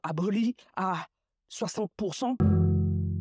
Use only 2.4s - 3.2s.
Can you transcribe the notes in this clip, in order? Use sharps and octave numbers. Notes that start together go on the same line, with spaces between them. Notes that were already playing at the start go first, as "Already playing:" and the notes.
Already playing: F#2 C#3 E3 G#3 E4 F#4